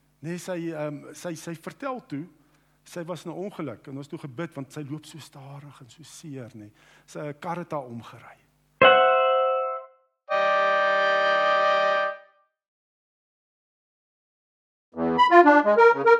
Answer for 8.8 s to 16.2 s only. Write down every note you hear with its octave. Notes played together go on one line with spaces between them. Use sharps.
C5 E5 F#5
D5 D#5 G5
E2
B5
F4
D4
G#3
A#4
C#3
A#4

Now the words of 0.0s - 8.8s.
nee sy ehm um, sy sy vertel toe sy was 'n ongeluk en ons toe gebid want sy loop so stadig en so seer nê. Sy 'n kar het haar omgery.